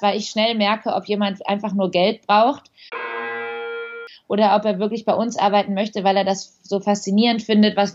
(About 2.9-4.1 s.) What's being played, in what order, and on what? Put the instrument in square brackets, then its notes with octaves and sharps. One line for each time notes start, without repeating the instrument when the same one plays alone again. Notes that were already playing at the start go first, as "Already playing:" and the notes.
[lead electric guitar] A#4 C6